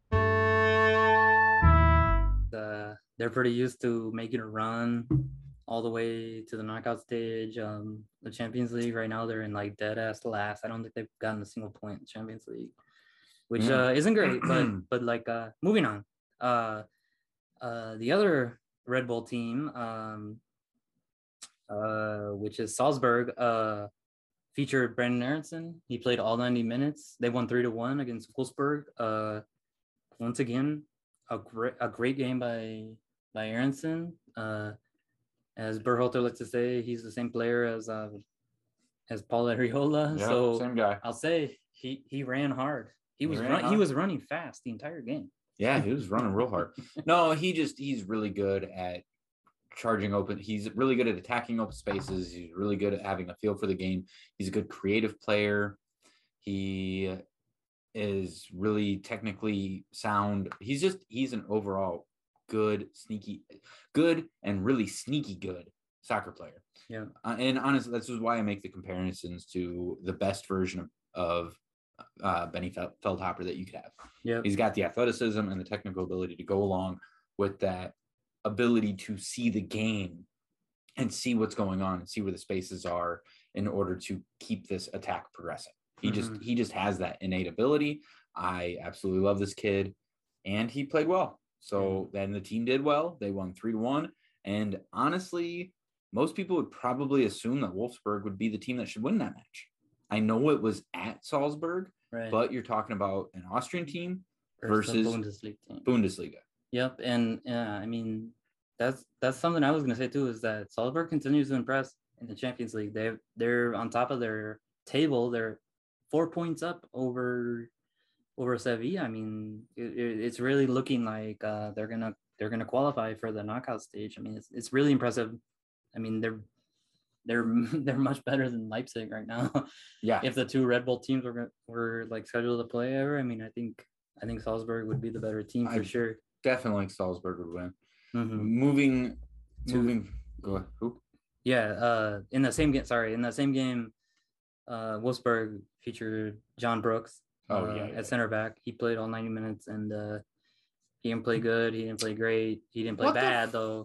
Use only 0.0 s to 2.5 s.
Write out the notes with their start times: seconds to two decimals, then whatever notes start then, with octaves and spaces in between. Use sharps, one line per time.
0.12 G2 A3
1.05 A5
1.62 D#2 A2 F3 E4
2.07 G1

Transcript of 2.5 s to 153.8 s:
Uh, they're pretty used to making a run all the way to the knockout stage. Um, the Champions League right now they're in like dead ass last. I don't think they've gotten a single point in Champions League, which mm. uh, isn't great. But but like uh, moving on, uh, uh, the other Red Bull team, um, uh, which is Salzburg, uh, featured Brenden Aaronson. He played all 90 minutes. They won three to one against Wolfsburg. Uh, once again, a great a great game by by Aaronson. Uh, as Berhalter likes to say, he's the same player as uh, as Paul Arriola. Yep, so same guy. I'll say he he ran hard. He, he was run, hard. he was running fast the entire game. Yeah, he was running real hard. No, he just he's really good at charging open. He's really good at attacking open spaces. He's really good at having a feel for the game. He's a good creative player. He is really technically sound. He's just he's an overall good, sneaky, good, and really sneaky good soccer player. Yeah. Uh, and honestly, this is why I make the comparisons to the best version of, of uh, Benny Feilhaber that you could have. Yeah. He's got the athleticism and the technical ability to go along with that ability to see the game and see what's going on and see where the spaces are in order to keep this attack progressing. He mm-hmm. just he just has that innate ability. I absolutely love this kid and he played well. So then the team did well. They won 3 1. And honestly, most people would probably assume that Wolfsburg would be the team that should win that match. I know it was at Salzburg, right. but you're talking about an Austrian team versus, Bundesliga, team. Bundesliga. Yep, and yeah, I mean that's that's something I was going to say too is that Salzburg continues to impress in the Champions League. They they're on top of their table. They're four points up over over Sevilla, I mean, it, it's really looking like uh, they're gonna they're gonna qualify for the knockout stage. I mean, it's it's really impressive. I mean, they're they're they're much better than Leipzig right now. Yeah. if the two Red Bull teams were were like scheduled to play ever, I mean, I think I think Salzburg would be the better team for I sure. Definitely Salzburg would win. Mm-hmm. Moving, to, moving. Go ahead. Who? Yeah. Uh, in the same game. Sorry, in the same game, uh, Wolfsburg featured John Brooks Oh uh, yeah, yeah, at center back. He played all 90 minutes and uh, he didn't play good. He didn't play great. He didn't play what bad though.